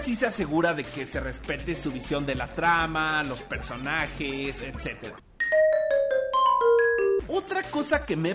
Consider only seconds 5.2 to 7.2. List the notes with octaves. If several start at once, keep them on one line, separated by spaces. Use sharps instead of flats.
A#6
D#5
D5
C#5
C5
C6
B5
A#4
G#6
G4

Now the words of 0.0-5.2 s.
así se asegura de que se respete su visión de la trama, los personajes, etc.